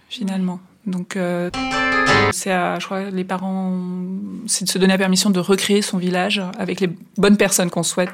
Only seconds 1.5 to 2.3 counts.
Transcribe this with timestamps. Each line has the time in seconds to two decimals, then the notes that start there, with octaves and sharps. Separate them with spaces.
1.54 C4
1.71 A4 C5 D5
1.92 G#4
2.06 G#2 G3 G#3 B3 F4 A4